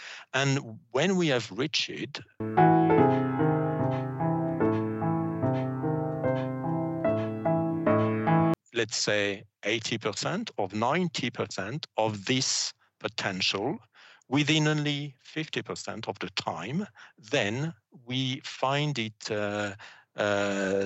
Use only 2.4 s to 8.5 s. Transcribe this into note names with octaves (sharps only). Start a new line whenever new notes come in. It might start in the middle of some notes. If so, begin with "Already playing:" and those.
Already playing: A2 A4
E3 F#4
A4
C3 G#4
D#3
C3
E3
A2 A4
E3
C3
D#3
C3 C5
E3
A2 E5
E3 E5
A2 D#5
E3